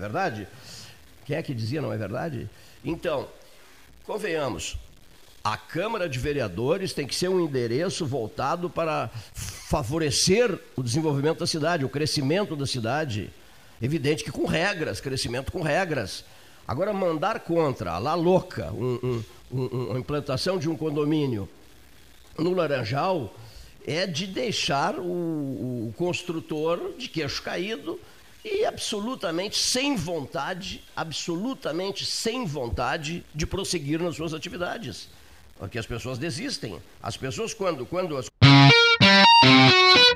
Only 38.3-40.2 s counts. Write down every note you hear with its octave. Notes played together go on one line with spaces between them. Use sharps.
C#3
A#4
G3
A#5
C3
F#4
B4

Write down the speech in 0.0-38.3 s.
verdade? Quem é que dizia não é verdade? Então, convenhamos, a Câmara de Vereadores tem que ser um endereço voltado para favorecer o desenvolvimento da cidade, o crescimento da cidade. Evidente que com regras, crescimento com regras. Agora, mandar contra, lá louca, um, um uma implantação de um condomínio no Laranjal é de deixar o, o construtor de queixo caído e absolutamente sem vontade, absolutamente sem vontade de prosseguir nas suas atividades. Porque as pessoas desistem. As pessoas, quando, quando as